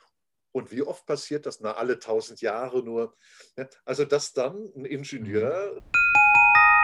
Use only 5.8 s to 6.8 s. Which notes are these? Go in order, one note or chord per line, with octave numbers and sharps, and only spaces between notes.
F6 D#7
G#5 D#7
A#5 D#7
D#6 A#6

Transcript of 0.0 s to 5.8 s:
Und wie oft passiert das? Na, alle tausend Jahre nur. Also, dass dann ein Ingenieur mhm.